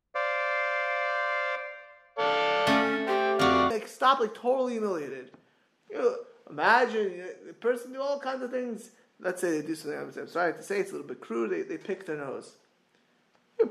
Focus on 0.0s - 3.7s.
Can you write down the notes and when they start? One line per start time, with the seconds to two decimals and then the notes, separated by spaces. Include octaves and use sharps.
0.15 C5 D5 F5
2.19 A4 D5 F5
2.67 A3 C#4
3.08 G4 C5 G5
3.39 F2 F#4 D5 F5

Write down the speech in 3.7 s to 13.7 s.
mean, like, stop, like, totally humiliated. You know, imagine, you know, the person do all kinds of things let's say they do something, I'm sorry to say it's a little bit crude, they, they pick their nose. You're